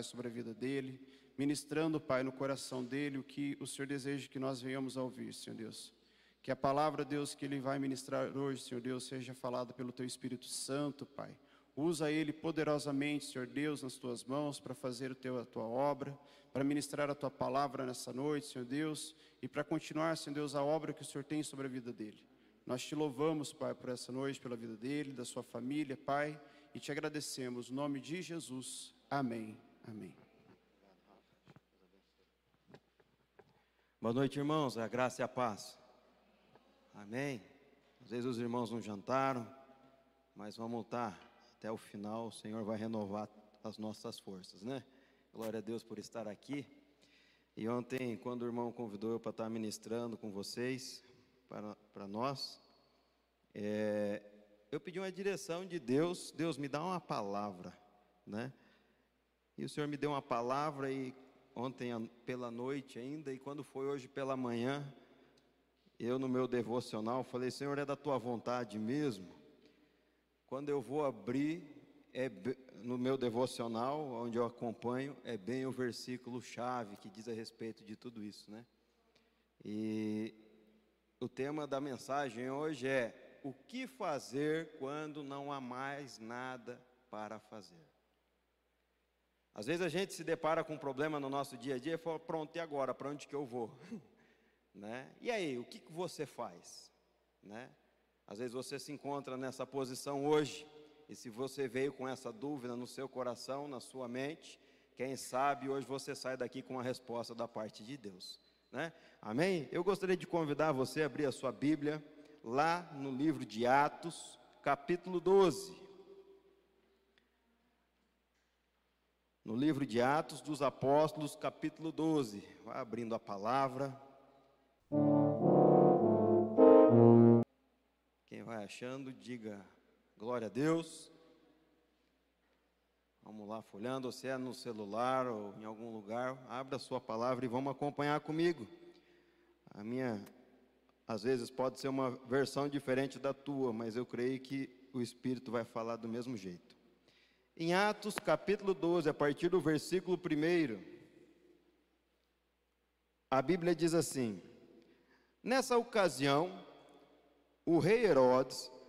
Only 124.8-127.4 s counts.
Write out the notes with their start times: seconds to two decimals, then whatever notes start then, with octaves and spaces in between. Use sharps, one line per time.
124.93 A2 D3 D4
125.40 D3 D#3 F#3 B3 C4 F4
126.00 G#2 A3 F4
126.58 C4 D#4 A4 A#4
126.90 A#2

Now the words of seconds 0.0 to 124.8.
sobre a vida dele. Ministrando, Pai, no coração dele o que o Senhor deseja que nós venhamos a ouvir, Senhor Deus. Que a palavra, Deus, que ele vai ministrar hoje, Senhor Deus, seja falada pelo teu Espírito Santo, Pai. Usa ele poderosamente, Senhor Deus, nas tuas mãos para fazer o teu, a tua obra, para ministrar a tua palavra nessa noite, Senhor Deus, e para continuar, Senhor Deus, a obra que o Senhor tem sobre a vida dele. Nós te louvamos, Pai, por essa noite, pela vida dele, da sua família, Pai, e te agradecemos. Em nome de Jesus. Amém. Amém. Boa noite, irmãos. A graça e a paz. Amém. Às vezes os irmãos não jantaram, mas vamos lutar até o final. O Senhor vai renovar as nossas forças, né? Glória a Deus por estar aqui. E ontem, quando o irmão convidou eu para estar ministrando com vocês, para, para nós, é, eu pedi uma direção de Deus, Deus me dá uma palavra, né? E o Senhor me deu uma palavra e ontem pela noite ainda, e quando foi hoje pela manhã, eu no meu devocional falei, Senhor, é da tua vontade mesmo? Quando eu vou abrir, é no meu devocional, onde eu acompanho, é bem o versículo chave que diz a respeito de tudo isso, né? E o tema da mensagem hoje é o que fazer quando não há mais nada para fazer. Às vezes a gente se depara com um problema no nosso dia a dia e fala, pronto, e agora? Para onde que eu vou? né? E aí, o que, que você faz? Né? Às vezes você se encontra nessa posição hoje, e se você veio com essa dúvida no seu coração, na sua mente, quem sabe hoje você sai daqui com uma resposta da parte de Deus. Né? Amém? Eu gostaria de convidar você a abrir a sua Bíblia lá no livro de Atos, capítulo 12. No livro de Atos dos Apóstolos, capítulo 12. Vai abrindo a palavra.